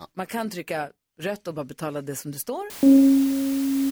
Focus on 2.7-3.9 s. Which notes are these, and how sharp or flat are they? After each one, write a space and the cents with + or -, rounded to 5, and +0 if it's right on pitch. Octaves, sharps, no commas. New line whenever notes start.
C#4 -30